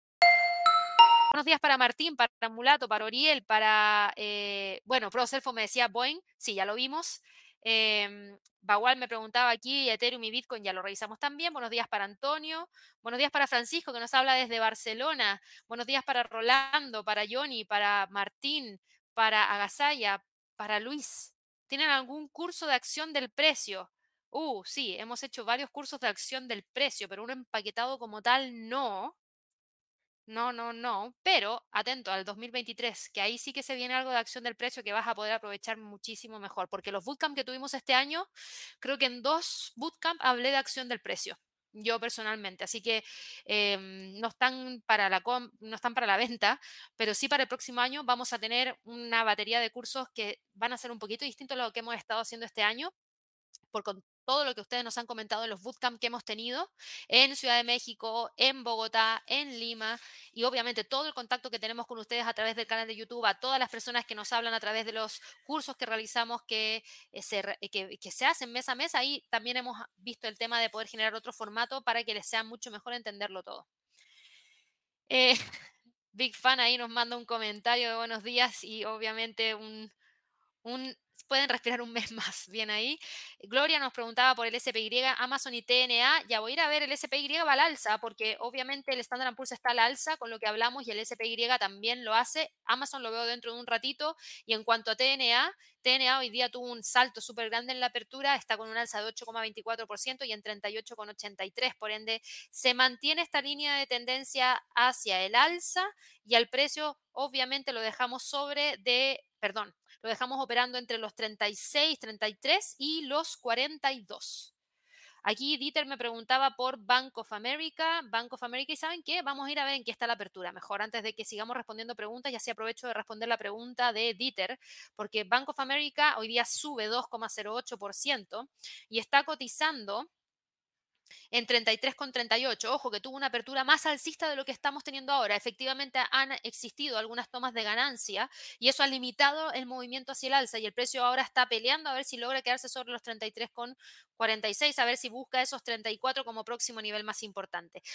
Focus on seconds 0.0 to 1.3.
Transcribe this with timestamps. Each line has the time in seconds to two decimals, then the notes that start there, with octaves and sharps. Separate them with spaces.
0.22 F5
0.66 E6
0.99 A#5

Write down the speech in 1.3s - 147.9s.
Buenos días para Martín, para Mulato, para Oriel, para, eh, bueno, ProSelfo me decía Boeing, sí, ya lo vimos. Eh, Bagual me preguntaba aquí, Ethereum y Bitcoin ya lo revisamos también. Buenos días para Antonio. Buenos días para Francisco, que nos habla desde Barcelona. Buenos días para Rolando, para Johnny, para Martín, para Agasaya, para Luis. ¿Tienen algún curso de acción del precio? Uh, sí, hemos hecho varios cursos de acción del precio, pero uno empaquetado como tal no. No, no, no. Pero atento al 2023, que ahí sí que se viene algo de acción del precio que vas a poder aprovechar muchísimo mejor. Porque los bootcamp que tuvimos este año, creo que en dos bootcamp hablé de acción del precio. Yo personalmente. Así que em, no, están para la no están para la venta, pero sí para el próximo año vamos a tener una batería de cursos que van a ser un poquito distintos a lo que hemos estado haciendo este año por, todo lo que ustedes nos han comentado en los bootcamp que hemos tenido en Ciudad de México, en Bogotá, en Lima y obviamente todo el contacto que tenemos con ustedes a través del canal de YouTube, a todas las personas que nos hablan a través de los cursos que realizamos que, eh, se, eh, que, se hacen mes a mes. Ahí también hemos visto el tema de poder generar otro formato para que les sea mucho mejor entenderlo todo. Eh, Big Fan ahí nos manda un comentario de buenos días y obviamente un, un pueden respirar un mes más. Bien ahí. Gloria nos preguntaba por el SPY, Amazon y TNA. Ya voy a ir a ver el SPY va al alza, porque obviamente el Standard Poor's está al alza con lo que hablamos y el SPY también lo hace. Amazon lo veo dentro de un ratito. Y en cuanto a TNA, TNA hoy día tuvo un salto súper grande en la apertura, está con un alza de 8,24% y en 38,83%. Por ende, se mantiene esta línea de tendencia hacia el alza y al precio, obviamente, lo dejamos sobre de, perdón, lo dejamos operando entre los 36, 33 y los 42. Aquí Dieter me preguntaba por Bank of America. Bank of America, ¿y saben qué? Vamos a ir a ver en qué está la apertura. Mejor antes de que sigamos respondiendo preguntas, ya así aprovecho de responder la pregunta de Dieter, porque Bank of America hoy día sube 2,08% y está cotizando en 33,38. Ojo, que tuvo una apertura más alcista de lo que estamos teniendo ahora. Efectivamente han existido algunas tomas de ganancia y eso ha limitado el movimiento hacia el alza y el precio ahora está peleando a ver si logra quedarse sobre los 33,46, a ver si busca esos 34 como próximo nivel más importante.